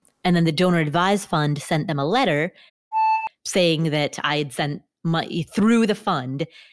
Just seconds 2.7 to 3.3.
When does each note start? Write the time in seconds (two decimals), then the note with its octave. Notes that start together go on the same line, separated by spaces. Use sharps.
2.93 A5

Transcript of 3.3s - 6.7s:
saying that I had sent money through the fund.